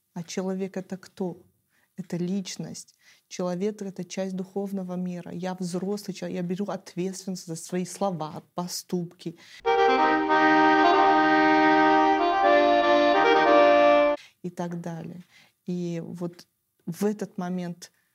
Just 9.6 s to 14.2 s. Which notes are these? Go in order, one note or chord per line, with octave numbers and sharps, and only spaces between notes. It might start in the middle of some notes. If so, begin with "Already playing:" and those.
G4 A#4
G4 A#4
C4
D#4 G4
D#4 G4
D#4
F4
D#4 G4
F4
G4
D4 F4
D4 F4
D#4 G4
G4 A#4
D#4 G4
D4 F4